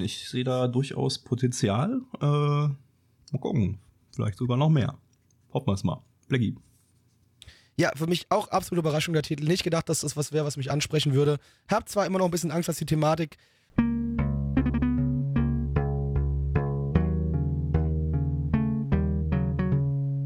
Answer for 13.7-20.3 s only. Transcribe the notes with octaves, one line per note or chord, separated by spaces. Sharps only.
C#2 A#3
C#2
C#2 C4
B3
A#3
B3
C#3
C#2 A#3
C#2
C#2
C#2
D#2 F#3
C#3
D#2
C#3
C#3 A3
D#2 G3
C#3 F#3
F#3
C#3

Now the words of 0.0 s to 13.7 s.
Ich sehe da durchaus Potenzial. Äh, mal gucken. Vielleicht sogar noch mehr. Hoffen wir es mal. Blackie. Ja, für mich auch absolute Überraschung der Titel. Nicht gedacht, dass das was wäre, was mich ansprechen würde. Hab zwar immer noch ein bisschen Angst, dass die Thematik